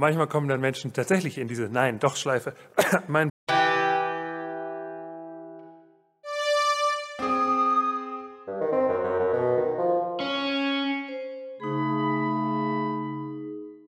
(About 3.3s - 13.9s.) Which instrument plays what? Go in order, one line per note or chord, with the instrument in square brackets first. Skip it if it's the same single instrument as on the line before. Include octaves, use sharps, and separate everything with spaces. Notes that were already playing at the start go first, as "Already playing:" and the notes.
[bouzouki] E3 G4
[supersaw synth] D5
[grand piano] C4 G#4 [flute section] D#6
[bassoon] G2
D#3
C4
F#2
F#2
F#2
B2
D#3
F3
[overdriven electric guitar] C#4
[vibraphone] C5
[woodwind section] C#3 A3 B5 [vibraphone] D#4 G#4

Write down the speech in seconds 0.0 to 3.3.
manchmal kommen dann Menschen tatsächlich in diese Nein-Doch-Schleife. mein